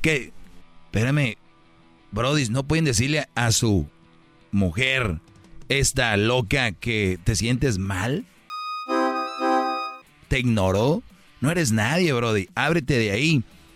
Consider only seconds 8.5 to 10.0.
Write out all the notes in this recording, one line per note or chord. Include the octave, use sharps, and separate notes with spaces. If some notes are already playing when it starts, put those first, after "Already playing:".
Already playing: D#6
C4 E4 G4 D#6
D#6
E6
C4 E4 G4 D#6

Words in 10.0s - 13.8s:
te ignoró, no eres nadie, Brody. Ábrete de ahí.